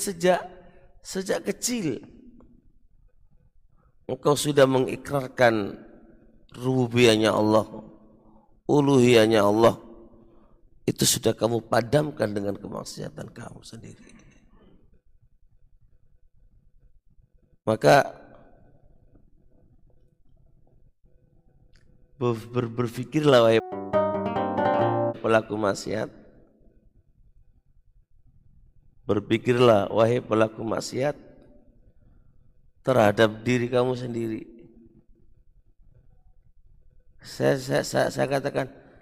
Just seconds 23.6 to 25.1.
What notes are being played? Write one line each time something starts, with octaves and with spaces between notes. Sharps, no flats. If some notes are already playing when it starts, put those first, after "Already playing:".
Already playing: F#4
G2
G2 D#4
G2
A#3
G2 C4
F#3 D4
C4
A#3
A#2 C4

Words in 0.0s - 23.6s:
sejak sejak kecil. Engkau sudah mengikrarkan rububiyahnya Allah, uluhiyahnya Allah. Itu sudah kamu padamkan dengan kemaksiatan kamu sendiri. Maka ber berpikirlah wahai